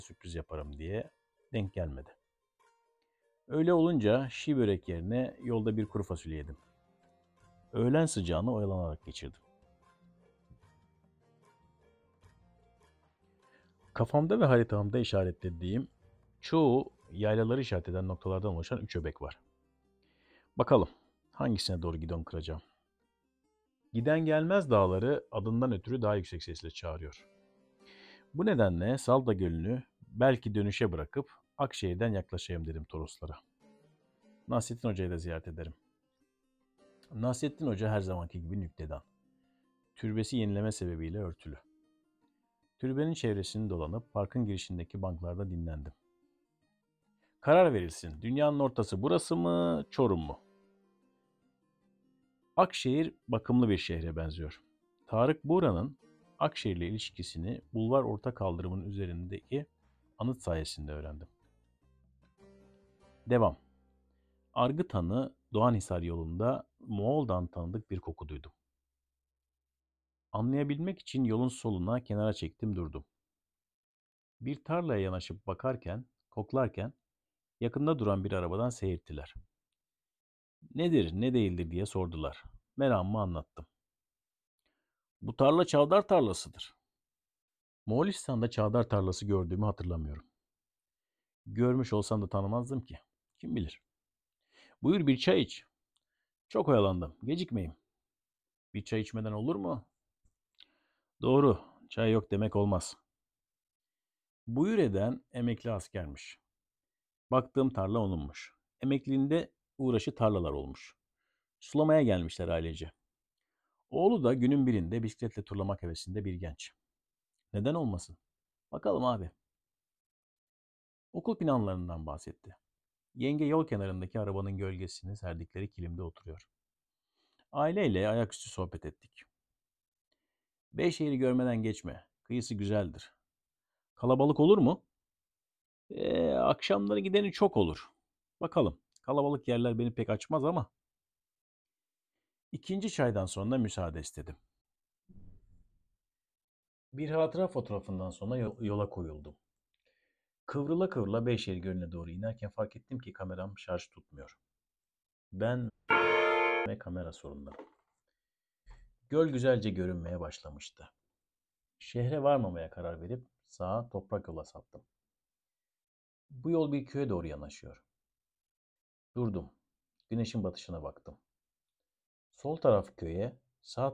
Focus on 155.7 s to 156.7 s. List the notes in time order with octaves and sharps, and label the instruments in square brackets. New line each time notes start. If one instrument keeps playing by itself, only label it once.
[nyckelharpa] F4 [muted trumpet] A4 [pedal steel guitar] A#4 C#5 D#5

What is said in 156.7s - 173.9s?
ve kamera sorunları. Göl güzelce görünmeye başlamıştı. Şehre varmamaya karar verip sağa toprak yola sattım. Bu yol bir köye doğru yanaşıyor. Durdum. Güneşin batışına baktım. Sol taraf köye, sağ